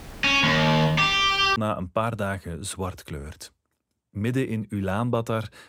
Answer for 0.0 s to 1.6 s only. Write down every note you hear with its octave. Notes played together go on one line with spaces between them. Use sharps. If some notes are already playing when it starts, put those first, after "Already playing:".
C#4
D#2
G4